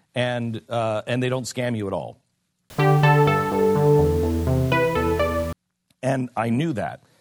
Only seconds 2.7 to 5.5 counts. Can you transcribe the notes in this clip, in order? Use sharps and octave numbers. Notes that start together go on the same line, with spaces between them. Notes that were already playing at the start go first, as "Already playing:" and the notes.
D3 G4
D3 A4
G2 A4
G2
D3
E2
E2
C3
E3 B4
E2 A4
E2 D5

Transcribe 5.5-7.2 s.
And I knew that.